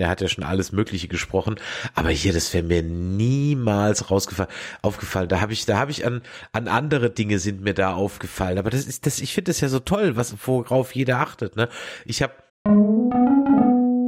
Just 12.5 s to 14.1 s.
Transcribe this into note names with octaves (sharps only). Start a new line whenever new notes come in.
G#3
A3
B3
B3
C#4
C#4
A3
B3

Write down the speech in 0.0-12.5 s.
Der hat ja schon alles Mögliche gesprochen, aber hier, das wäre mir niemals rausgefallen, aufgefallen. Da habe ich, da habe ich an an andere Dinge sind mir da aufgefallen. Aber das ist das, ich finde das ja so toll, was worauf jeder achtet. Ne, ich habe